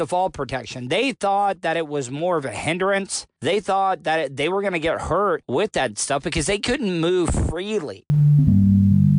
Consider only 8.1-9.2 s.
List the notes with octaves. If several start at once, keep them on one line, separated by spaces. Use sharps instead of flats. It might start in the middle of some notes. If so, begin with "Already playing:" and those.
Already playing: D3
C4
G2 G3 A#3
D3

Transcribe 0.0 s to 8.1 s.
the fall protection. They thought that it was more of a hindrance. They thought that they were going to get hurt with that stuff because they couldn't move freely.